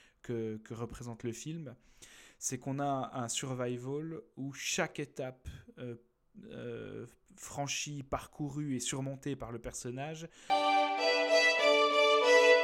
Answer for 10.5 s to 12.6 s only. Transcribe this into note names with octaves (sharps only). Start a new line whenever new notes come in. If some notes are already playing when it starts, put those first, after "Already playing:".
Already playing: D4 G4 D5 G5
B4 E5
B4 E5
D4 A4 D5
D5
B4 E5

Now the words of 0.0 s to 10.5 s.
que, que représente le film, c'est qu'on a un survival où chaque étape euh, euh, franchie, parcourue et surmontée par le personnage